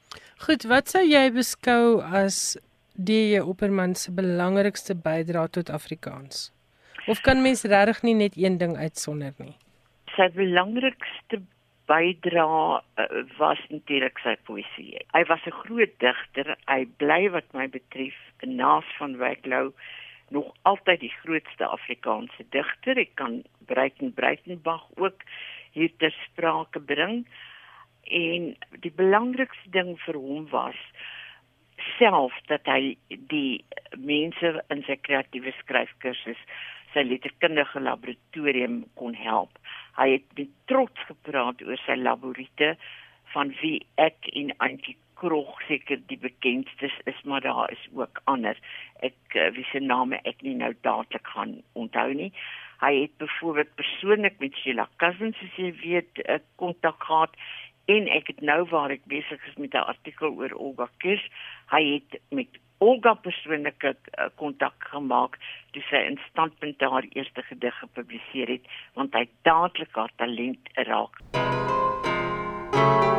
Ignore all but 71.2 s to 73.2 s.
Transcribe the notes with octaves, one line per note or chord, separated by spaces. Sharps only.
C3 F3 G#3 B4
B4
C5
C3 F3 G#3 A#4
C#3 F#3 A3 G#4
G4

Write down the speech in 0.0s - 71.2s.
Goed, wat sou jy beskou as die Opperman se belangrikste bydrae tot Afrikaans? Of kan mens regtig nie net een ding uitsonder nie? Sy belangrikste bydrae uh, was natuurlik sy poësie. Hy was 'n groot digter. Hy bly wat my betref 'n naas van Wyklou nog altyd die grootste Afrikaanse digter. Ek kan Breiten Breitenbach ook hier ter sprake bring. En die belangrikste ding vir hom was self dat hy die mense in sy kreatiewe skryfkursus sy letterkundige laboratorium kon help. Hy het met trots gepraat oor sy laboriete van wie ek en Antjie Krog seker die bekendstes is, maar daar is ook ander. Ek uh, wie se name ek nie nou dadelik gaan onthou nie. Hy het byvoorbeeld persoonlik met Sheila Cousins as jy weet uh, kontak gehad en ek het nou waar ek besig is met 'n artikel oor Olga Kish, hy het met Olga persoonlik eh, kontak gemaak toe sy in standpunt haar eerste gedig gepubliseer het want hy dadelik haar talent raak